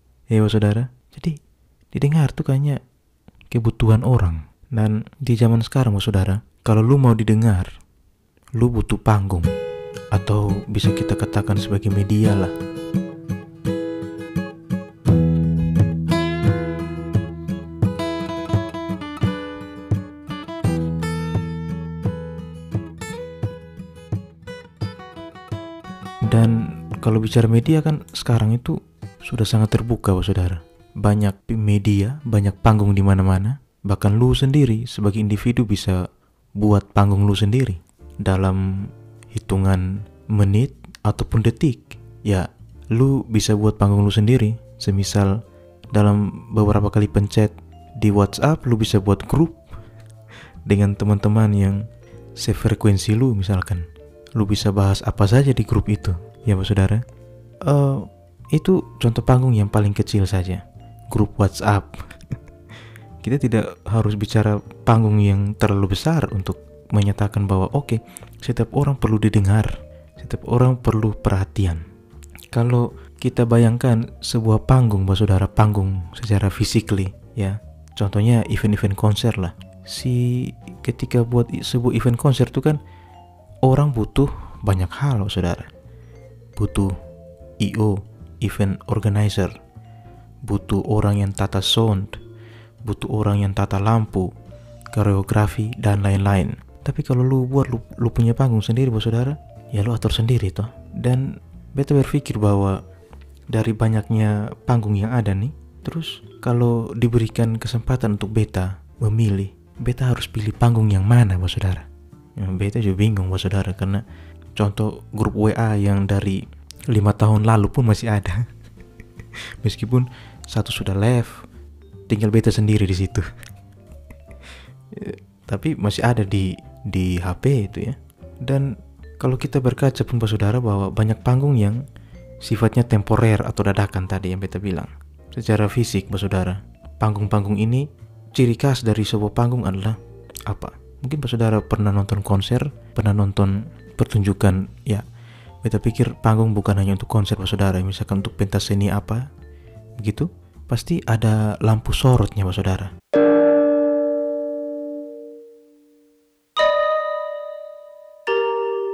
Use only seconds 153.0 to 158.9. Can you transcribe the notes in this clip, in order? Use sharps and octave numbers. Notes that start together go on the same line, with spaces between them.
D4 A#4 D5
D5 D#5 B5 D#6
G4 A#4 A#5 A6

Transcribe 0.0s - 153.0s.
Ya, saudara. Jadi didengar tuh kayaknya kebutuhan orang. Dan di zaman sekarang, saudara, kalau lu mau didengar, lu butuh panggung. Atau bisa kita katakan sebagai media lah. Dan kalau bicara media kan sekarang itu sudah sangat terbuka, saudara. Banyak media, banyak panggung di mana-mana Bahkan lu sendiri sebagai individu bisa buat panggung lu sendiri dalam hitungan menit ataupun detik. Ya, lu bisa buat panggung lu sendiri. Semisal dalam beberapa kali pencet di WhatsApp, lu bisa buat grup dengan teman-teman yang sefrekuensi lu misalkan. Lu bisa bahas apa saja di grup itu, ya Pak Saudara. Uh, itu contoh panggung yang paling kecil saja, grup WhatsApp kita tidak harus bicara panggung yang terlalu besar untuk menyatakan bahwa oke, okay, setiap orang perlu didengar, setiap orang perlu perhatian. Kalau kita bayangkan sebuah panggung, Mbak Saudara, panggung secara physically, ya. Contohnya event-event konser lah. Si ketika buat sebuah event konser itu kan orang butuh banyak hal, Mbak Saudara. Butuh IO, event organizer. Butuh orang yang tata sound, butuh orang yang tata lampu, koreografi, dan lain-lain. Tapi kalau lu buat lu, lu punya panggung sendiri buat saudara, ya lu atur sendiri toh. Dan beta berpikir bahwa dari banyaknya panggung yang ada nih, terus kalau diberikan kesempatan untuk beta memilih, beta harus pilih panggung yang mana buat saudara. Ya, beta juga bingung buat saudara karena contoh grup WA yang dari lima tahun lalu pun masih ada. Meskipun satu sudah left, tinggal beta sendiri di situ. Tapi masih ada di di HP itu ya. Dan kalau kita berkaca pun pak saudara bahwa banyak panggung yang sifatnya temporer atau dadakan tadi yang beta bilang. Secara fisik pak saudara panggung-panggung ini ciri khas dari sebuah panggung adalah apa? Mungkin pak saudara pernah nonton konser pernah nonton pertunjukan ya. Beta pikir panggung bukan hanya untuk konser pak saudara misalkan untuk pentas seni apa begitu pasti ada lampu sorotnya, Pak Saudara.